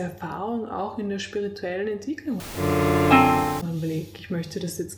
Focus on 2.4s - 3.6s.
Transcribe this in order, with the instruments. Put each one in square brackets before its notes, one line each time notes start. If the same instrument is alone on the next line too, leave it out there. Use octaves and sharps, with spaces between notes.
[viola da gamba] F#2 D3 F4
[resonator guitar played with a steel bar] C4 G#5 A5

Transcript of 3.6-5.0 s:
am Weg. Ich möchte das jetzt